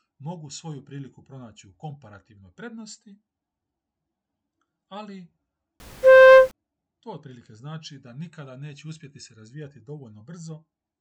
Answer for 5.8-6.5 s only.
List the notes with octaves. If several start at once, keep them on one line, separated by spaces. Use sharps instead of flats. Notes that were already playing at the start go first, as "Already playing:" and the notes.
C5